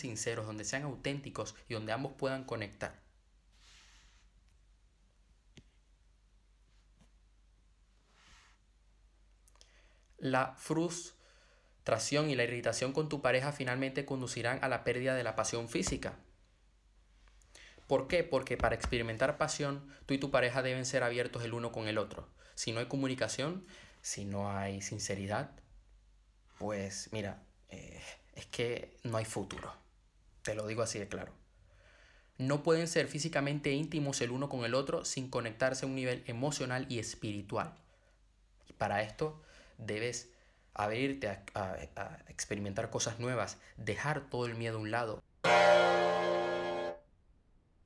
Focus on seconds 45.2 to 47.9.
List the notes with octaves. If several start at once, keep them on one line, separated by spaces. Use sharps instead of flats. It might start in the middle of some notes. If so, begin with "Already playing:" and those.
F2 A#2 F3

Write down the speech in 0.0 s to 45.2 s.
sinceros, donde sean auténticos y donde ambos puedan conectar. La frustración y la irritación con tu pareja finalmente conducirán a la pérdida de la pasión física. ¿Por qué? Porque para experimentar pasión, tú y tu pareja deben ser abiertos el uno con el otro. Si no hay comunicación, si no hay sinceridad, pues mira, eh, es que no hay futuro. Te lo digo así de claro. No pueden ser físicamente íntimos el uno con el otro sin conectarse a un nivel emocional y espiritual. Y para esto debes abrirte a, a, experimentar cosas nuevas, dejar todo el miedo a un lado.